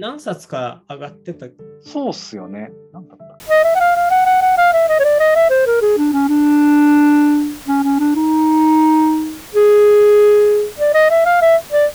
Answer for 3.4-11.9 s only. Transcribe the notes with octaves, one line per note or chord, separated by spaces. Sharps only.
D#5
E5
F#5
F5
F5
F#5
F#5
F#5
F5
E5
D#5
C#5
D5
D#5
E5
C5
A#4
G#4
D4
C#4
D4
C#4
C#4
D4
D#4
G#4
D5
D#5
E5
F5
E5
D5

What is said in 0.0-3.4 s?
何冊か上がってたそうっすよね。なんだった。